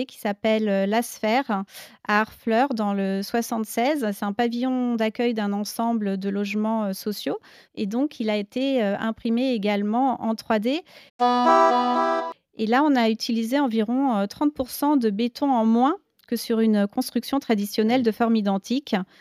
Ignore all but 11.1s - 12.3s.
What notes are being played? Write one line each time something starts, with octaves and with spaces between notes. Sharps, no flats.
B3
E4 G4
B3
E4 G4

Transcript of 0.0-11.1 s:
qui s'appelle La Sphère à Harfleur dans le 76. C'est un pavillon d'accueil d'un ensemble de logements sociaux et donc il a été imprimé également en 3D.